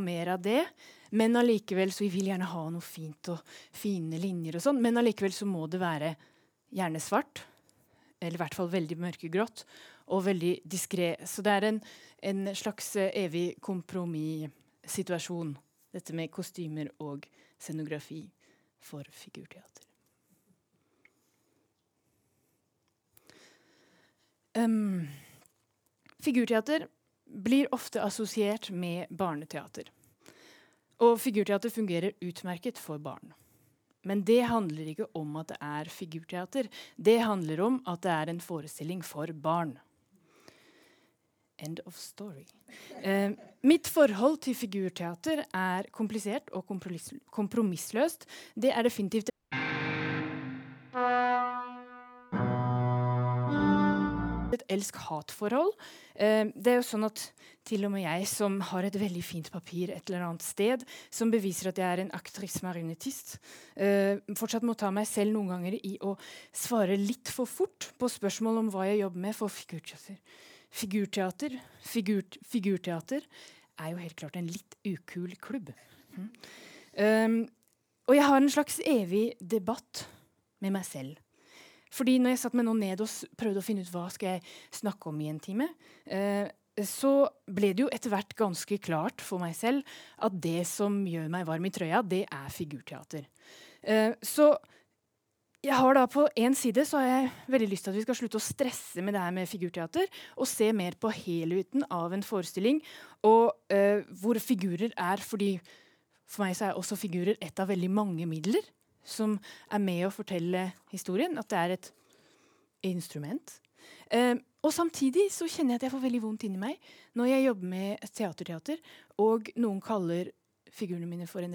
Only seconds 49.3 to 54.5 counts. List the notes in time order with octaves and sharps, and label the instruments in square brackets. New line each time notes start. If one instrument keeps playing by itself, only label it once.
[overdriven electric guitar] C3 D#3
[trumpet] B3
[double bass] B2
C2 D4
A#1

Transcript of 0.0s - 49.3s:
mer av det. Men allikevel så vi vil gjerne ha noe fint og fine linjer og sånn. Men allikevel så må det være gjerne svart eller i hvert fall veldig mørkegrått, og veldig diskré. Så det er en, en slags eh, evig kompromissituasjon, dette med kostymer og scenografi for figurteater. Um, figurteater blir ofte assosiert med barneteater. Og figurteater fungerer utmerket for barn. Men det handler ikke om at det er figurteater. Det handler om at det er en forestilling for barn. End of story. Eh, mitt forhold til figurteater er komplisert og kompromissløst. Det er definitivt